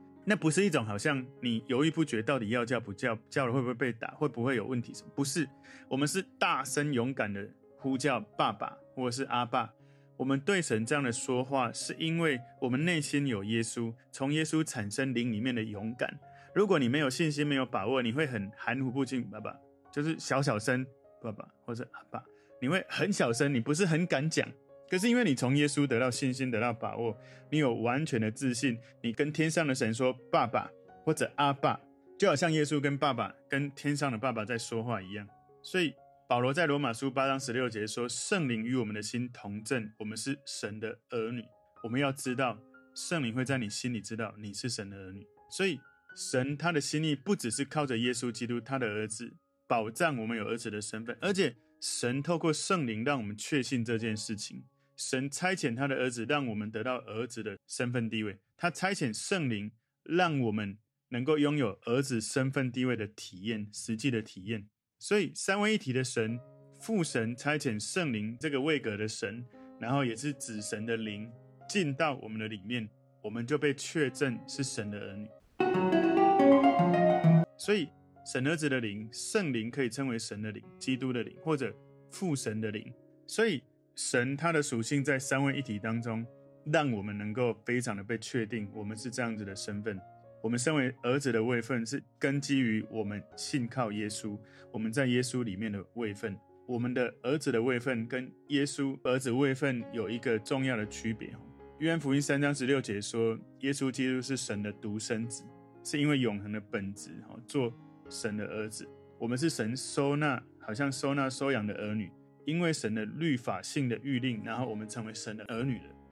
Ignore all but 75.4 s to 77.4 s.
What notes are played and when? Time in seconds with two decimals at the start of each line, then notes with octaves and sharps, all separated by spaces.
75.60 F#4
75.74 F#3
75.92 E4
76.04 F#4
76.17 G4
76.39 C#4
76.52 C6
76.64 F5
76.79 F3
76.94 D#5
77.10 F#5
77.24 E3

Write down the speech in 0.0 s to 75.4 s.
那不是一种好像你犹豫不决到底要叫不叫，叫了会不会被打，会不会有问题什么？不是，我们是大声勇敢的呼叫爸爸或者是阿爸，我们对神这样的说话，是因为我们内心有耶稣，从耶稣产生灵里面的勇敢。如果你没有信心、没有把握，你会很含糊不清。爸爸就是小小声，爸爸或者阿爸，你会很小声，你不是很敢讲。可是因为你从耶稣得到信心、得到把握，你有完全的自信，你跟天上的神说“爸爸”或者“阿爸”，就好像耶稣跟爸爸、跟天上的爸爸在说话一样。所以保罗在罗马书八章十六节说：“圣灵与我们的心同证，我们是神的儿女。”我们要知道，圣灵会在你心里知道你是神的儿女，所以。神他的心意不只是靠着耶稣基督他的儿子保障我们有儿子的身份，而且神透过圣灵让我们确信这件事情。神差遣他的儿子让我们得到儿子的身份地位，他差遣圣灵让我们能够拥有儿子身份地位的体验，实际的体验。所以三位一体的神父神差遣圣灵这个位格的神，然后也是子神的灵进到我们的里面，我们就被确证是神的儿女。